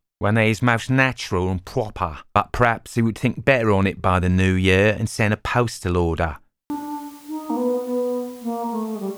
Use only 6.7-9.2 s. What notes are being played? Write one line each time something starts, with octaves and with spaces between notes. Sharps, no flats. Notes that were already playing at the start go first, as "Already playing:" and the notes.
Already playing: D4
D#4
A#3
B3
B3
A#3
A3
G#3
G3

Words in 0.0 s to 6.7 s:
when they is most natural and proper. But perhaps he would think better on it by the new year and send a postal order.